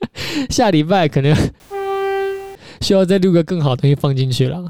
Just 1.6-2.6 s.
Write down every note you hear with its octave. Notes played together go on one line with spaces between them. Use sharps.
G4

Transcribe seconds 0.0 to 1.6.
下礼拜可能